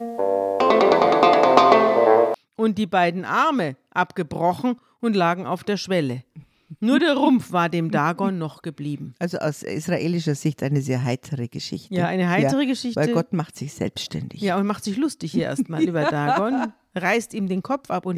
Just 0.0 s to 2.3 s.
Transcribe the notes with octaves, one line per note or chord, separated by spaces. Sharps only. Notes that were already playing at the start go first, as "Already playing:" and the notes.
Already playing: A#3
G2
F2 C4
F2 A3
F2 G3
E2 E3
D3 F3
E3
F3
E3
C3 F3
F3
A3
A#2
A2
A#2